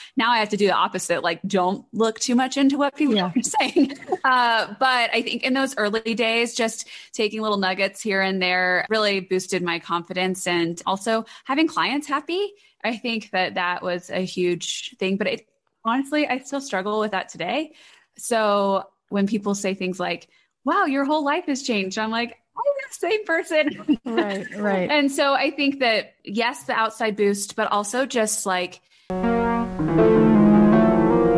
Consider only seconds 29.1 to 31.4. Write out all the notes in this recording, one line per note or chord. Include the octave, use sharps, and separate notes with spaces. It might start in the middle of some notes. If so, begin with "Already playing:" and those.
Already playing: F#3
A#3
D#3
E3
F3 A3
D#3
E3 G#3
F3
F#3 A3
E3
F3 A#3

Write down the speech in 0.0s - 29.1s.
now i have to do the opposite like don't look too much into what people yeah. are saying uh, but i think in those early days just taking little nuggets here and there really boosted my confidence and also having clients happy i think that that was a huge thing but it honestly i still struggle with that today so when people say things like wow your whole life has changed i'm like I'm the same person. Right, right. and so I think that yes, the outside boost, but also just like